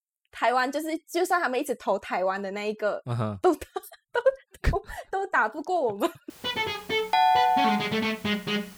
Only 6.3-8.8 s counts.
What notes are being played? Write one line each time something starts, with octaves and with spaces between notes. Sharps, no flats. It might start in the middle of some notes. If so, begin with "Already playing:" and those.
B4
A4
G#4
A4
F#5 A5
B4
C#4
A3
G#3
G#3
A3
A3
G#3
G#3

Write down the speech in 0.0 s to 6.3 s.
台湾就是，就算他们一直投台湾的那一个，都都都 都打不过我们。